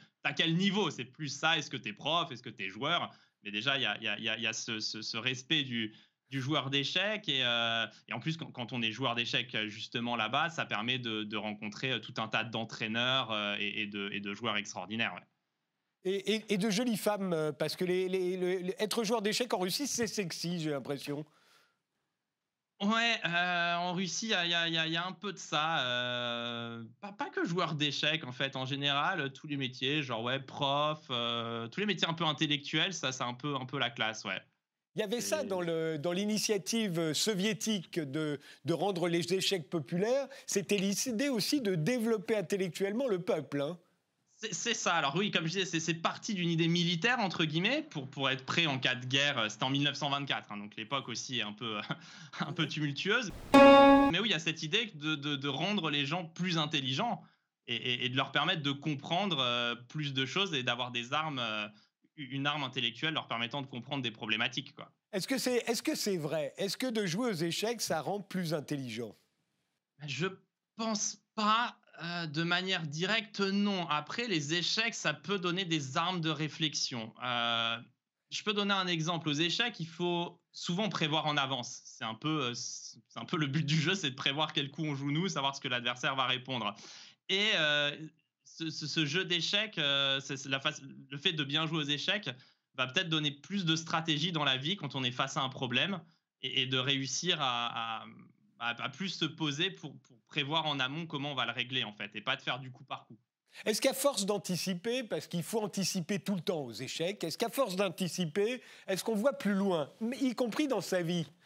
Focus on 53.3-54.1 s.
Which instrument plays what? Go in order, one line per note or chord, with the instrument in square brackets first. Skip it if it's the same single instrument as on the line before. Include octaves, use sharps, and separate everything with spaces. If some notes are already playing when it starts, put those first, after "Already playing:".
[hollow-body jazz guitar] C#4